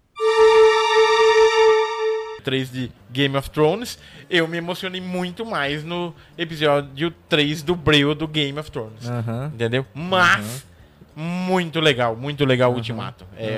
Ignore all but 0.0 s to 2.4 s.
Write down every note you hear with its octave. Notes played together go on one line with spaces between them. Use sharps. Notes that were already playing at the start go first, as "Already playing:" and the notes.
A4 A#5 D6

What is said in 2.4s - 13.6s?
3 de Game of Thrones, eu me emocionei muito mais no episódio 3 do Breu do Game of Thrones. Aham. Entendeu? Mas, muito legal, muito legal o Aham. Ultimato. É,